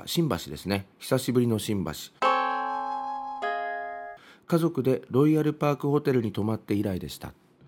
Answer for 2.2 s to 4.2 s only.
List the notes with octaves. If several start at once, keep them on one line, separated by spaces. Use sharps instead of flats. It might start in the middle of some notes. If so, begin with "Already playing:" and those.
C4 A4 C#5 G#5
G#4 D#5 F5 G#6